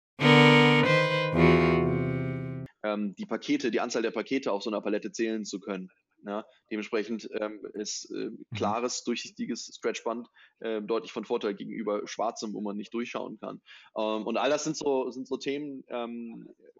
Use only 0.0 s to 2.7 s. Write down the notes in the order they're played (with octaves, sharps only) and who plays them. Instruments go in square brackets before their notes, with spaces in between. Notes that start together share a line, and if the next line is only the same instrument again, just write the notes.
[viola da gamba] D3 B3 A#4
D#3 B4 C5
E2 F4 F#4
C3